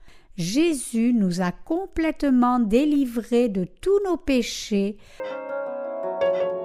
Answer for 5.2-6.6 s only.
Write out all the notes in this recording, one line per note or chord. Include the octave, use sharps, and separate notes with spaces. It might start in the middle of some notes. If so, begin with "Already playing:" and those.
Already playing: G#3 D#4 C5
C#4
C#4
B3
E4
F#3
F3 C#5
A3 C#5